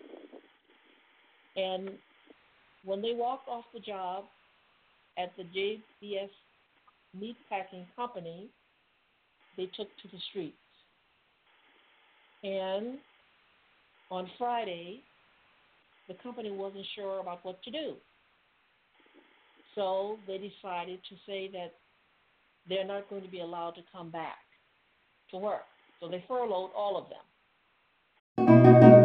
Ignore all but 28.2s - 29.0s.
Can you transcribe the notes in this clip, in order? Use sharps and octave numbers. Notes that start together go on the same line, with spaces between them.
F#4
B2 E4
D#4 F#4
G#3 D#4 F#4